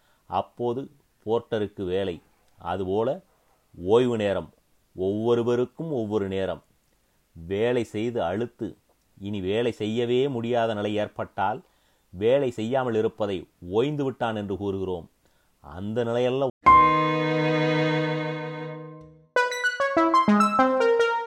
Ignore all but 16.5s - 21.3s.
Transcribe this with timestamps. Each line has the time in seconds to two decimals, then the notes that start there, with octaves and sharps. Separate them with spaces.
16.66 D#3 B3 D#4 C6
19.36 B4
19.52 B6
19.64 F#6
19.80 C#5
19.97 E4
20.14 C6
20.28 G#3
20.40 E6
20.59 C4
20.80 A#4
20.99 A#4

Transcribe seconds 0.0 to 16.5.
அப்போது போர்ட்டருக்கு வேலை. அதுபோல ஓய்வு நேரம் ஒவ்வொருவருக்கும் ஒவ்வொரு நேரம். வேலை செய்து அழுத்து இனி வேலை செய்யவே முடியாத நிலை ஏற்பட்டால் வேலை செய்யாமல் இருப்பதை ஓய்ந்து விட்டான் என்று கூறுகிறோம். அந்த நிலையல்ல